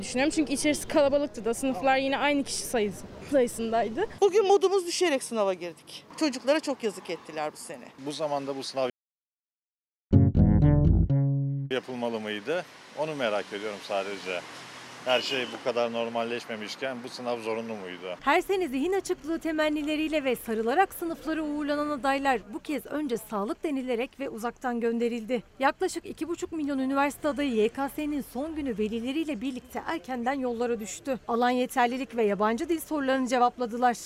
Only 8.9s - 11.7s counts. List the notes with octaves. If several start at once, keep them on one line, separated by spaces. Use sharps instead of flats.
F#2 A2 C#3
F1 E2 G#2
E1 D3
G#1 E2
C#3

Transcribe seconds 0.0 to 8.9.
düşünüyorum. Çünkü içerisi kalabalıktı da sınıflar yine aynı kişi sayısı sayısındaydı. Bugün modumuz düşerek sınava girdik. Çocuklara çok yazık ettiler bu sene. Bu zamanda bu sınav